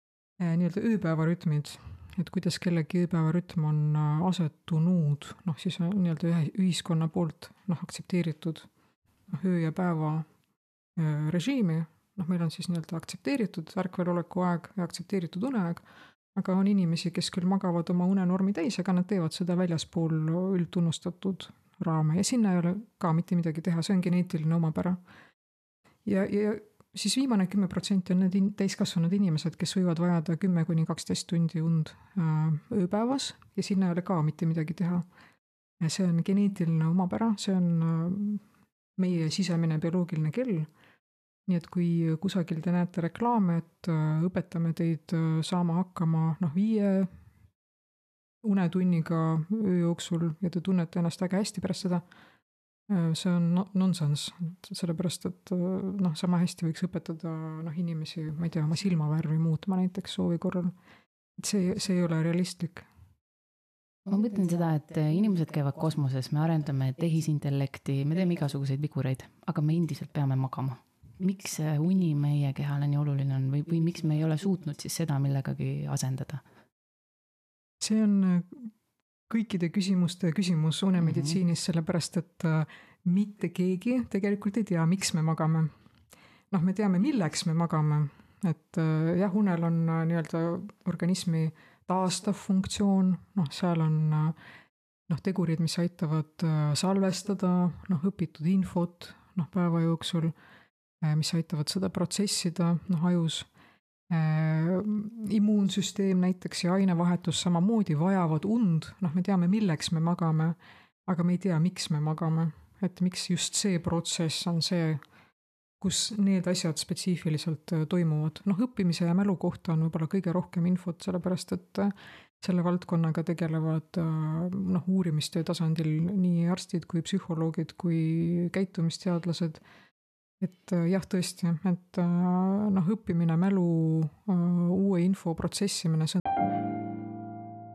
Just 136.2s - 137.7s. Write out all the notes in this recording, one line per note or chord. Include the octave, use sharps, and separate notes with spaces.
G5
A2 E3 G3 D4 F5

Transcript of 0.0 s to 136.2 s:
äh, nii-öelda ööpäevarütmid, et kuidas kellegi ööpäevarütm on asetunud, noh siis nii-öelda ühe ühiskonna poolt noh, aktsepteeritud noh, öö ja päeva Äh, režiimi, noh, meil on siis nii-öelda aktsepteeritud ärkveloleku aeg ja aktsepteeritud uneaeg, aga on inimesi, kes küll magavad oma unenormi täis, aga nad teevad seda väljaspool üldtunnustatud raame ja sinna ei ole ka mitte midagi teha, see on geneetiline omapära. ja, ja siis viimane kümme protsenti on need in, täiskasvanud inimesed, kes võivad vajada kümme kuni kaksteist tundi und äh, ööpäevas ja sinna ei ole ka mitte midagi teha. see on geneetiline omapära, see on äh, meie sisemine bioloogiline kell. Nii et kui kusagil te näete reklaame, et äh, õpetame teid äh, saama hakkama noh, viie unetunniga öö jooksul ja te tunnete ennast väga hästi pärast seda Äh, see on nonsense, sellepärast et noh, sama hästi võiks õpetada noh, inimesi, ma ei tea, oma silmavärvi muutma näiteks soovi korral. et see, see ei ole realistlik. ma mõtlen seda, et inimesed käivad kosmoses, me arendame tehisintellekti, me teeme igasuguseid vigureid, aga me endiselt peame magama. Miks see uni meie kehale nii oluline on või, või miks me ei ole suutnud siis seda millegagi asendada? see on kõikide küsimuste küsimus unemeditsiinis, mhm. sellepärast et äh, mitte keegi tegelikult ei tea, miks me magame. noh, me teame, milleks me magame, et äh, jah, unel on äh, nii-öelda organismi taastav funktsioon, noh, seal on noh, tegurid, mis aitavad salvestada noh, õpitud infot noh, päeva jooksul, mis aitavad seda protsessida noh, ajus Äh, immuunsüsteem näiteks ja ainevahetus samamoodi vajavad und, noh, me teame, milleks me magame, aga me ei tea, miks me magame. et miks just see protsess on see, kus need asjad spetsiifiliselt äh, toimuvad. noh, õppimise ja mälu kohta on võib-olla kõige rohkem infot, sellepärast et äh, selle valdkonnaga tegelevad noh, uurimistöö tasandil nii arstid kui psühholoogid kui käitumisteadlased et äh, jah, tõesti, et äh, noh, õppimine, mälu, äh, uue info protsessimine, see